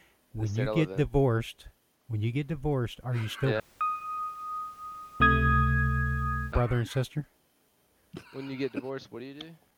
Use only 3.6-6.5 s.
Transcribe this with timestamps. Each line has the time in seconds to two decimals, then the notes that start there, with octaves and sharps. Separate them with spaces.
3.81 D#6
5.20 C#2 C3 A3 D#6 G#6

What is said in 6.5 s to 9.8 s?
brother and sister? When you get divorced, what do you do?